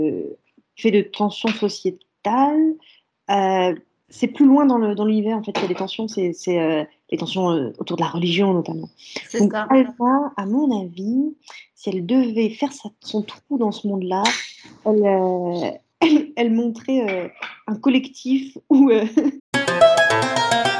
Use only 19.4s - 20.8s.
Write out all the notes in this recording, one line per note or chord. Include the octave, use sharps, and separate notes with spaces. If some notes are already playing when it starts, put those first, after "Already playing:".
C#4
F3
E5
G#5
A2
C4
A#4
A#3
G4